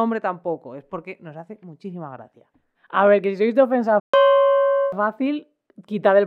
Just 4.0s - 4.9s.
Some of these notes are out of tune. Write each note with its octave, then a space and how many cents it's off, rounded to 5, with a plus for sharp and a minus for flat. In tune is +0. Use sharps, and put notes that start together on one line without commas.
C#5 +0 C6 +0